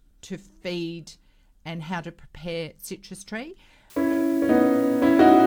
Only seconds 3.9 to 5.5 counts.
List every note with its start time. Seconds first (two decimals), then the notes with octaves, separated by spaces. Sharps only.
3.96 C#4 E4
4.42 C#4
4.49 B3 D#4
5.02 C#4 E4
5.19 D#4 F#4